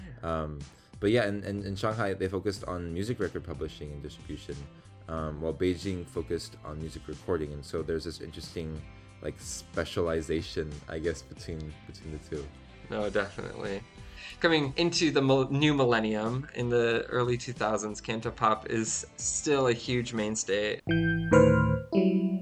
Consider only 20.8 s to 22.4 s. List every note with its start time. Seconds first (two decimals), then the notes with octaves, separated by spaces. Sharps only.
20.87 G#1 E3 G6
21.31 D2 A2 D#3 B4 C5 F6
21.92 F#3 G3 E4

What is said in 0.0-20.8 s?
Um, but yeah, and, and in Shanghai, they focused on music record publishing and distribution, um, while Beijing focused on music recording. And so there's this interesting, like specialization, I guess, between between the two. No, definitely. Coming into the new millennium in the early 2000s, Cantopop is still a huge mainstay